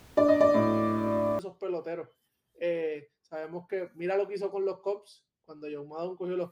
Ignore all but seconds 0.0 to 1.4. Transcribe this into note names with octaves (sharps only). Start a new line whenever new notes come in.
D4 D5
D#5
D5
A2